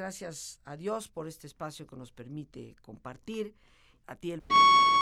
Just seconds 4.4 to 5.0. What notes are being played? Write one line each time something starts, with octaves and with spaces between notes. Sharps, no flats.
C#6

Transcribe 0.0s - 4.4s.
gracias a Dios por este espacio que nos permite compartir. A ti el